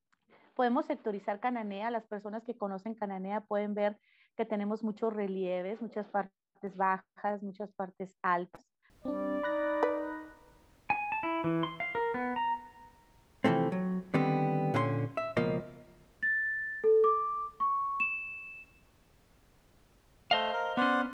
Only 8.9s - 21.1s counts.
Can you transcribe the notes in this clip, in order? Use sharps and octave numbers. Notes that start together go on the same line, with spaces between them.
G3 C4 D4 D5
D#4 B5 F#6 A#6
B4
G#5
A5
E4
E3
C6
F5
A#4
B3
A#5
C3 E3 F3 A3 C4
F#3
D3 D#3 G3 B3 C4
A#2 D3 C#4 F5 C6
E5
C#2 B2 F3 A#3 D#5
A6
A4
D6
C#6
E7
A3 C5 D#5 F5
A#4
B3 C#4 C5 D5 F#5